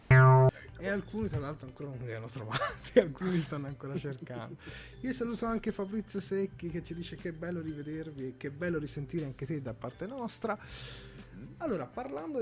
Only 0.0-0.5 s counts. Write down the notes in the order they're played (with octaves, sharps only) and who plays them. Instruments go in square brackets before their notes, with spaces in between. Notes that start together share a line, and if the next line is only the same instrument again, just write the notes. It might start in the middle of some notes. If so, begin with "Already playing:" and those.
[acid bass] C3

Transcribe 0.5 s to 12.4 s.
Ecco. E alcuni tra l'altro ancora non li hanno trovati, alcuni stanno ancora cercando. Io saluto anche Fabrizio Secchi che ci dice che è bello rivedervi e che è bello risentire anche te da parte nostra. Allora, parlando